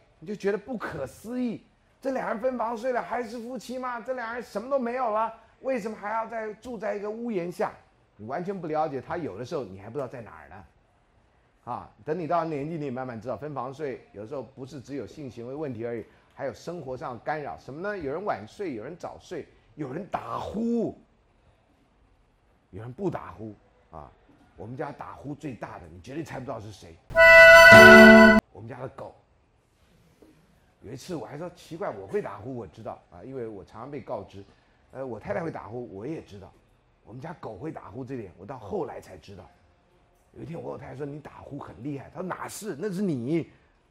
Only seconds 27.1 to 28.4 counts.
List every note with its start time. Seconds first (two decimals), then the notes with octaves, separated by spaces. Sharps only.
27.16 E5 B5 F#6
27.72 A3 F#4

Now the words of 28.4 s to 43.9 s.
我们家的狗。有一次我还说奇怪，我会打呼，我知道啊，因为我常常被告知，呃，我太太会打呼，我也知道，我们家狗会打呼这点，我到后来才知道。有一天我太太说你打呼很厉害，她说哪是，那是你。